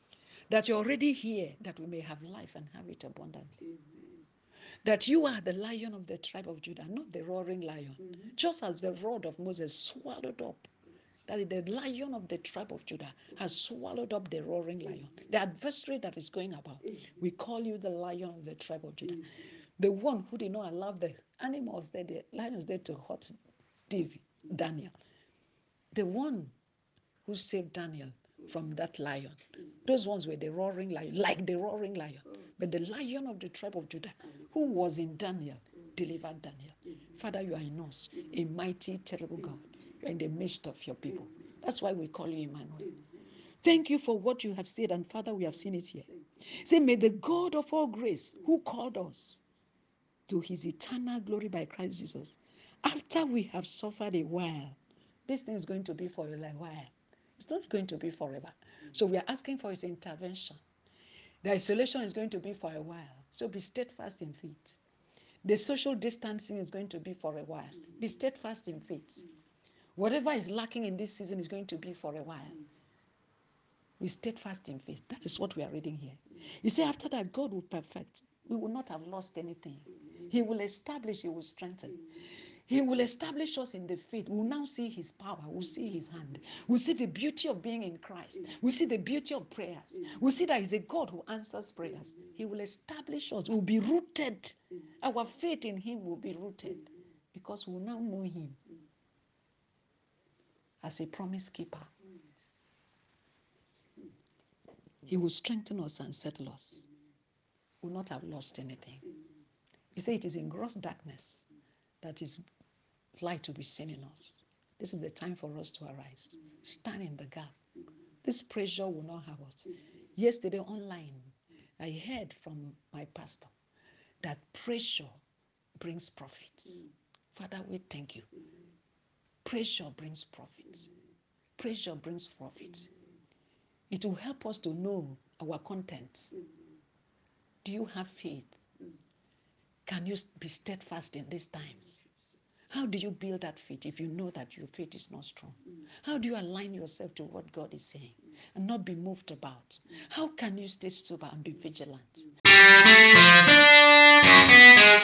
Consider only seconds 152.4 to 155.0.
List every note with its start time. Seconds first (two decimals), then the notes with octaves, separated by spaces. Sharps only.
152.46 G3
152.85 A3
153.15 F3
153.48 D4
154.24 F#2
154.49 B3
154.77 G#3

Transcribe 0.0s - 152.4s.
That you're already here that we may have life and have it abundantly. that you are the lion of the tribe of Judah, not the roaring lion. Mm-hmm. Just as the rod of Moses swallowed up, that the lion of the tribe of Judah has swallowed up the roaring lion, the adversary that is going about. We call you the lion of the tribe of Judah, the one who did not allow the animals there, the lions there to hurt Daniel, the one who saved Daniel from that lion. Those ones were the roaring lion, like the roaring lion. But the lion of the tribe of Judah, who was in Daniel, delivered Daniel. Father, you are in us, a mighty, terrible God. In the midst of your people. That's why we call you Emmanuel. Thank you for what you have said, and Father, we have seen it here. Say, may the God of all grace, who called us to his eternal glory by Christ Jesus, after we have suffered a while, this thing is going to be for a while. It's not going to be forever. So we are asking for his intervention. The isolation is going to be for a while. So be steadfast in faith. The social distancing is going to be for a while. Be steadfast in faith. Whatever is lacking in this season is going to be for a while. We steadfast in faith. That is what we are reading here. You see, after that, God will perfect. We will not have lost anything. He will establish, He will strengthen. He will establish us in the faith. We'll now see His power. We'll see His hand. We'll see the beauty of being in Christ. We'll see the beauty of prayers. We'll see that He's a God who answers prayers. He will establish us. We'll be rooted. Our faith in Him will be rooted because we'll now know Him as a promise keeper. He will strengthen us and settle us. We'll not have lost anything. He said it is in gross darkness that is light to be seen in us. This is the time for us to arise. Stand in the gap. This pressure will not have us. Yesterday online, I heard from my pastor that pressure brings profits. Father, we thank you. Pressure brings profits. Pressure brings profits. It will help us to know our content. Do you have faith? Can you be steadfast in these times? How do you build that faith if you know that your faith is not strong? Mm. How do you align yourself to what God is saying mm. and not be moved about? Mm. How can you stay sober and be vigilant?